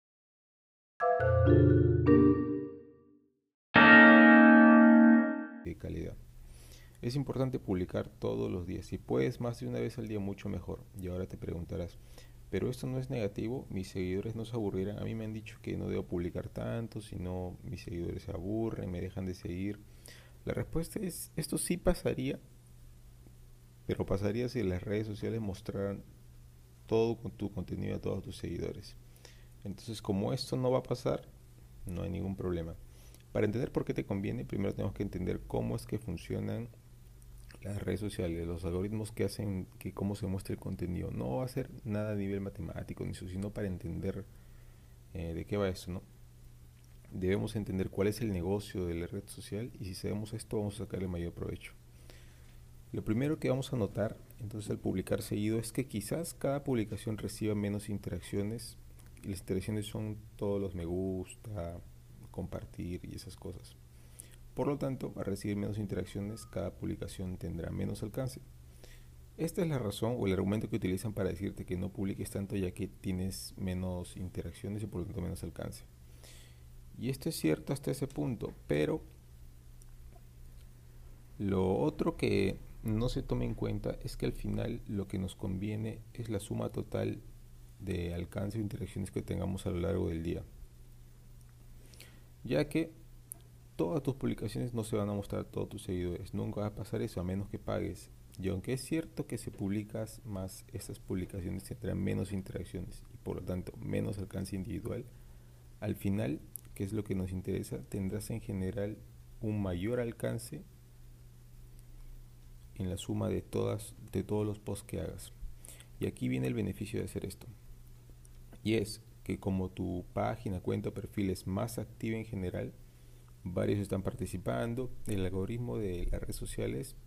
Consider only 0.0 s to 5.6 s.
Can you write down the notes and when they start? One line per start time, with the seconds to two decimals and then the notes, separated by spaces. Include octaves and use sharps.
1.00 B4 E5 F5 D6 E6 G#6
1.19 F2 A#2 A4 C5 F#6
1.45 C#3 D4 F4 F#4 G#4 A4
1.70 F#6
2.06 A#3 B3 D4 G4 A4 A#4
3.76 A#3 C#4 D#4 A4